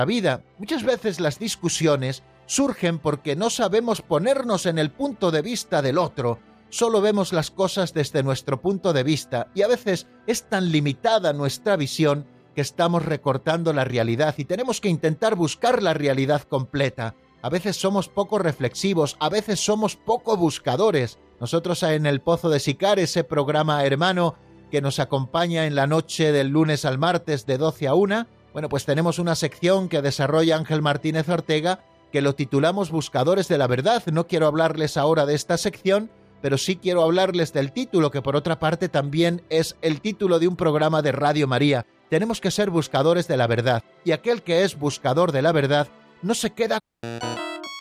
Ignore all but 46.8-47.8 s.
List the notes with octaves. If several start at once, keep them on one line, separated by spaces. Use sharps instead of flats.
A#2
A#2 D#4 B4 F#5 F#6
D#4 F4 E5
C#6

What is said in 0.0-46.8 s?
vida. Muchas veces las discusiones surgen porque no sabemos ponernos en el punto de vista del otro, solo vemos las cosas desde nuestro punto de vista y a veces es tan limitada nuestra visión que estamos recortando la realidad y tenemos que intentar buscar la realidad completa. A veces somos poco reflexivos, a veces somos poco buscadores. Nosotros en el Pozo de Sicar, ese programa hermano que nos acompaña en la noche del lunes al martes de 12 a 1, bueno, pues tenemos una sección que desarrolla Ángel Martínez Ortega que lo titulamos Buscadores de la Verdad. No quiero hablarles ahora de esta sección, pero sí quiero hablarles del título, que por otra parte también es el título de un programa de Radio María. Tenemos que ser buscadores de la verdad, y aquel que es buscador de la verdad no se queda